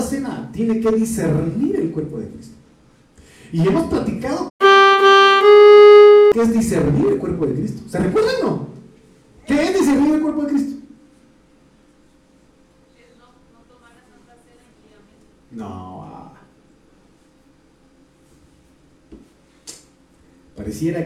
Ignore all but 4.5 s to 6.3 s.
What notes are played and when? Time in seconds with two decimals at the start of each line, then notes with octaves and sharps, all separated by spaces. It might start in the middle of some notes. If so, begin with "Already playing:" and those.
4.62 G4
5.01 G4
5.43 G#4